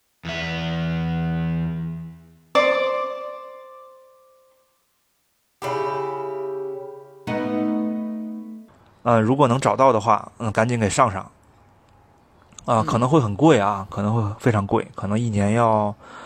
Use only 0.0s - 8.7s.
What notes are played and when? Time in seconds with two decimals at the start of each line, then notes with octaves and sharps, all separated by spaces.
0.25 E2 E5
2.55 C5 D5 D6
5.62 C#3 E4 G4
7.27 A3 B3 D#4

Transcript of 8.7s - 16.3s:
呃，如果能找到的话，嗯，赶紧给上上。啊，可能会很贵啊，可能会非常贵，可能一年要